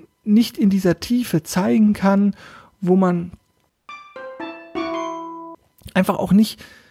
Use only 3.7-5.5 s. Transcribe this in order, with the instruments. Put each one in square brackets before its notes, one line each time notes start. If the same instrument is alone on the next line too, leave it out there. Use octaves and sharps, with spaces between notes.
[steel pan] D6
C5
E4 A5
[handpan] E4 [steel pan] F#4 C#6 D6
[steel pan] C6